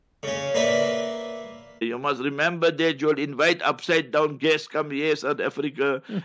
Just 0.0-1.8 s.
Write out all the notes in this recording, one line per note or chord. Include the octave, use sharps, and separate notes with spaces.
C#3 C#4
A#3 B4 D5 E5